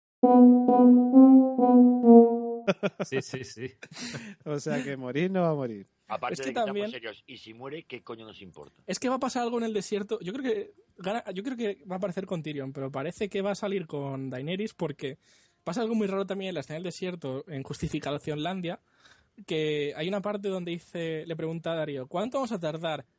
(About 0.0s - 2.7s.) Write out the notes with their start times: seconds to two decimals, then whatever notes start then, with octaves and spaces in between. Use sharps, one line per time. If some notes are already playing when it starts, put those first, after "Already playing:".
0.23 B3
0.68 B3
1.13 C4
1.58 B3
2.03 A#3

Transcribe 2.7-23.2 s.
Sí, sí, sí. o sea que morir no va a morir. Aparte Es de que también- serios. Y si muere, ¿qué coño nos importa? Es que va a pasar algo en el desierto. Yo creo que yo creo que va a aparecer con Tyrion, pero parece que va a salir con Daenerys porque pasa algo muy raro también en la escena del desierto en Justificacionlandia, que hay una parte donde dice, le pregunta a Darío, ¿cuánto vamos a tardar?